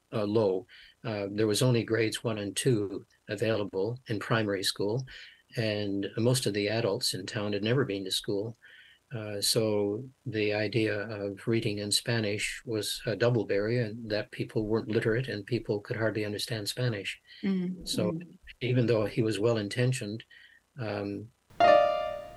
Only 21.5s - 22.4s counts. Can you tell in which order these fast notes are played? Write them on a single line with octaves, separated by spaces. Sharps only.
F5 D#5 D5